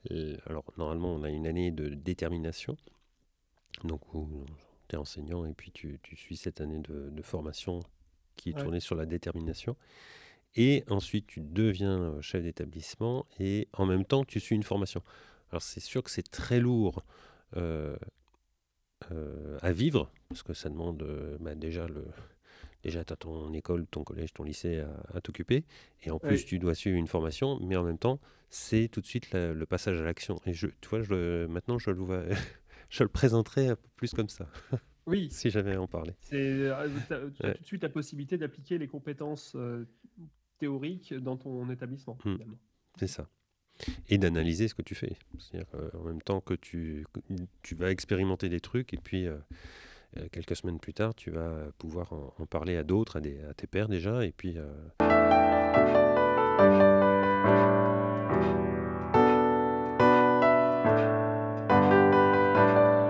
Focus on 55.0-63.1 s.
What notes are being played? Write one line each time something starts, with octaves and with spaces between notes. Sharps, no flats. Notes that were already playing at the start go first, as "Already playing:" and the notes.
Already playing: E2 E3 A3 D4
E5
G5
D5
B2 A3 D4 E5
D5
B4
A4
G2 G3 D4 D5
D5
B4
B4
A2 G3 D4
E2 B2 G3
B2 B3 D4 A4
B2 B3 D4 B4
E5
A2 A3 D4
G2 D3 B3 D4 B4
G4
B4
B4
A2 G3 D4 B4
D5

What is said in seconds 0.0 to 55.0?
alors, normalement, on a une année de détermination, donc où tu es enseignant et puis tu, suis cette année de, formation qui est tournée sur la détermination. Et ensuite, tu deviens euh, chef d'établissement et en même temps, tu suis une formation. Alors, c'est sûr que c'est très lourd euh, euh, à vivre, parce que ça demande bah, déjà le, déjà tu as ton école, ton collège, ton lycée à, t'occuper, et en plus tu dois suivre une formation, mais en même temps, c'est tout de suite le passage à l'action. Et je, tu vois, je, maintenant je le, vois, je le présenterai un peu plus comme ça. Oui. si j'avais à en parler. C'est euh, tu as, tout de suite la possibilité d'appliquer les compétences euh, théoriques dans ton établissement. Hmm. C'est ça. Et d'analyser ce que tu fais. C'est-à-dire en même temps que tu, tu vas expérimenter des trucs et puis euh, euh, quelques semaines plus tard, tu vas pouvoir en, parler à d'autres, à, tes pairs déjà, et puis euh,